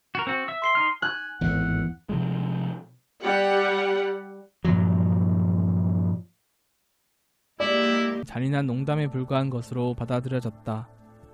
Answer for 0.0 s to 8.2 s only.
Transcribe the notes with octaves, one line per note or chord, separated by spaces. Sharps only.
F#4 A#4
C4 F#4
E5 E6
C6 C7 G7
D#4 F6
G#5 F#6
G#1 E2 A2 F#5
C3 F3 G#3
G3 G4 F#5
G2 A#2 F3 F#3
G#3 A#3 E4 G4 D5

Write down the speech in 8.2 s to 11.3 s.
잔인한 농담에 불과한 것으로 받아들여졌다.